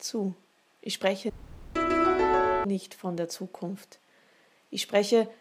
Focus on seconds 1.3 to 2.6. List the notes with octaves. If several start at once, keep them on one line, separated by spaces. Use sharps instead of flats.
E4
E4
F#4
A4
C#5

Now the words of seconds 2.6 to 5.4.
nicht von der Zukunft. Ich spreche